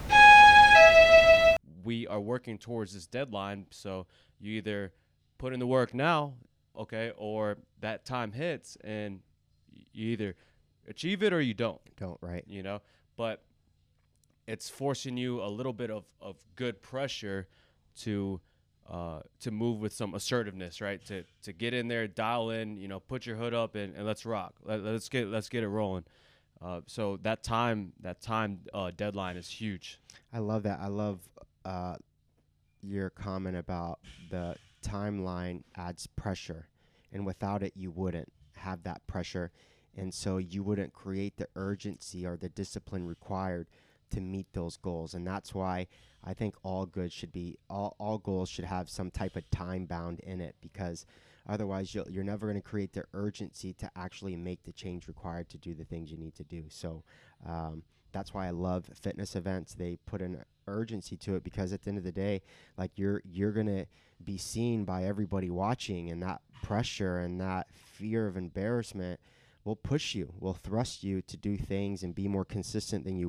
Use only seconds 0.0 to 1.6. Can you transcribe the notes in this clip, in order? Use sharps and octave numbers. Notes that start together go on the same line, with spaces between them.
G#5
E5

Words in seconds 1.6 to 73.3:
we are working towards this deadline, so you either put in the work now, okay, or that time hits and you either achieve it or you don't Don't right. you know but it's forcing you a little bit of, of good pressure to uh, to move with some assertiveness right? To to get in there dial in you know put your hood up and, and let's rock. Let, us get let's get it rolling. Uh, so that time that time uh, deadline is huge. I love that. I love uh, your comment about the timeline adds pressure, and without it, you wouldn't have that pressure, and so you wouldn't create the urgency or the discipline required to meet those goals. And that's why I think all good should be all, all goals should have some type of time bound in it because otherwise you'll, you're never going to create the urgency to actually make the change required to do the things you need to do. So um, that's why I love fitness events. They put an urgency to it because at the end of the day, like you're you're gonna be seen by everybody watching, and that pressure and that fear of embarrassment will push you, will thrust you to do things and be more consistent than you